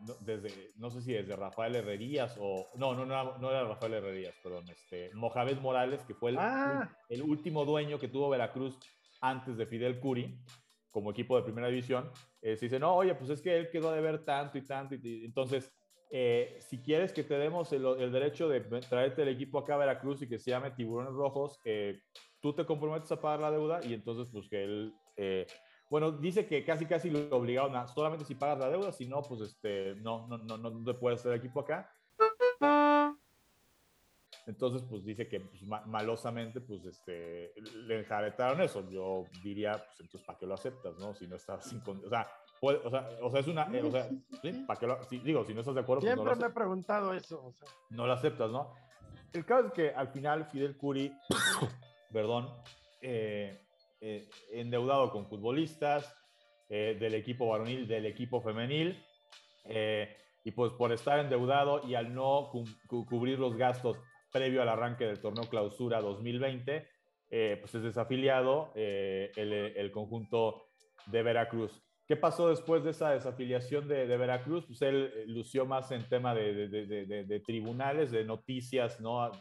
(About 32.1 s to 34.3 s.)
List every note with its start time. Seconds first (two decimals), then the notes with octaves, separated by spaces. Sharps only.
32.20 A4
32.41 B4
32.62 D4